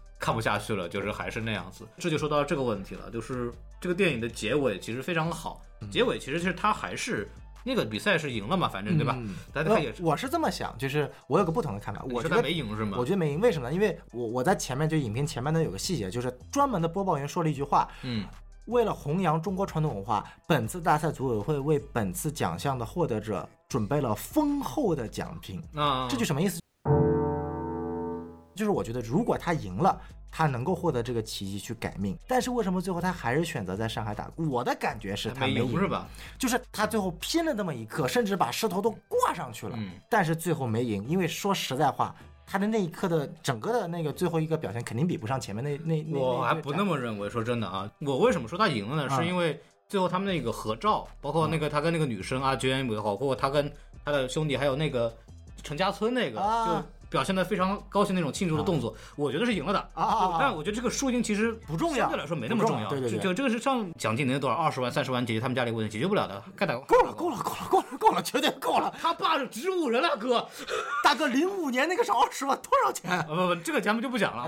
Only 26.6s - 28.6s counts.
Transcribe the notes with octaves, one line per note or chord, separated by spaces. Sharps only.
E2 D3